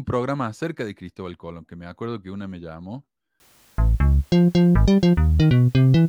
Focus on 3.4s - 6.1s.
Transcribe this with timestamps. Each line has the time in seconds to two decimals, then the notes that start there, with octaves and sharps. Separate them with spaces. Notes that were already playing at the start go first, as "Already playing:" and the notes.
3.78 A1
4.00 C#2
4.32 F3
4.55 F3
4.75 G#1
4.88 G3
5.03 F3
5.17 D#2
5.40 D#3
5.51 B2
5.75 C3
5.94 E3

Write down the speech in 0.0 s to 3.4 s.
programa acerca de Cristóbal Colón, que me acuerdo que una me llamó,